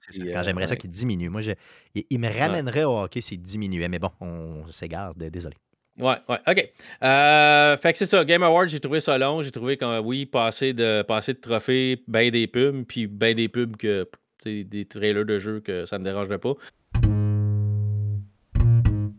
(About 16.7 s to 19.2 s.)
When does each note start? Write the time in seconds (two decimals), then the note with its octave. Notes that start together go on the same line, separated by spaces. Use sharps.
16.94 A#2
17.03 G#2
18.55 B2
18.60 A#2
18.85 G#2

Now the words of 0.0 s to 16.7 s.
c'est puis, ça. Quand euh, j'aimerais ça qu'il diminue. Moi, je- il, il me ramènerait au hockey s'il diminuait. Mais bon, on s'égare. Désolé. Ouais, ouais, OK. Euh, fait que c'est ça. Game Awards, j'ai trouvé ça long. J'ai trouvé que, oui, passer de, passer de trophées, ben des pubs, puis ben des pubs que. Des trailers de jeux que ça ne me dérangerait pas.